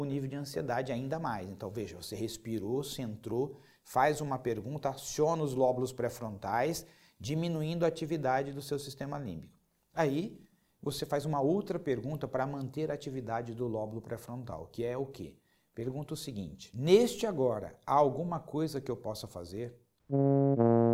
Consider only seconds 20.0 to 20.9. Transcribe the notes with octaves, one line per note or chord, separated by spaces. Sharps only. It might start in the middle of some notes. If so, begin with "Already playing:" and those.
C#3
A#2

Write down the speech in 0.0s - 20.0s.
nível de ansiedade ainda mais. Então veja, você respirou, centrou, faz uma pergunta, aciona os lóbulos pré-frontais, diminuindo a atividade do seu sistema límbico. Aí você faz uma outra pergunta para manter a atividade do lóbulo pré-frontal, que é o quê? Pergunta o seguinte: neste agora, há alguma coisa que eu possa fazer?